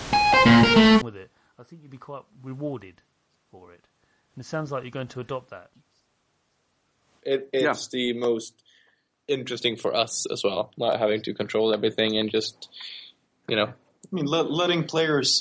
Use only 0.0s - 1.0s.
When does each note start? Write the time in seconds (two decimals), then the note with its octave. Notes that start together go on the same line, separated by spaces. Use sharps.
0.13 G#5
0.34 C5
0.46 A#2
0.63 A#4
0.76 A3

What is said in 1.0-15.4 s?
with it, I think you'd be quite rewarded for it. And it sounds like you're going to adopt that. It, it's the most interesting for us as well, not having to control everything and just, you know, I mean, let, letting players